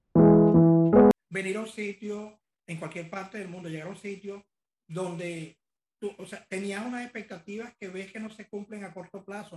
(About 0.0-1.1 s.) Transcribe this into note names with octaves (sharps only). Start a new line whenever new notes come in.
E3 G#3
E3
G#3 B3